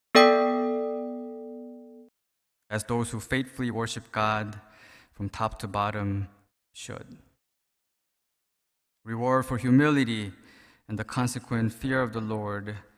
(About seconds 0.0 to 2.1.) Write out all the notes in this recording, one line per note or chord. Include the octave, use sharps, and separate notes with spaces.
B3 A4 D5 G5 D#6 B6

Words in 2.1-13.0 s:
As those who faithfully worship God from top to bottom should. Reward for humility and the consequent fear of the Lord